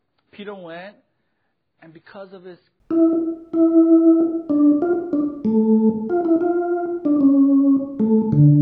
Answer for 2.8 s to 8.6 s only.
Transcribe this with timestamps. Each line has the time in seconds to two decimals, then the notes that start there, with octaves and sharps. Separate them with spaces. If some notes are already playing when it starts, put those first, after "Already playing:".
2.91 E4
3.53 E4
4.49 D4
4.82 F4
5.13 D4
5.45 A3
6.10 F4
6.25 E4
6.41 F4
7.05 D4
7.21 C#4
8.00 A3
8.32 D3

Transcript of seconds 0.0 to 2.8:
Peter went, and because of his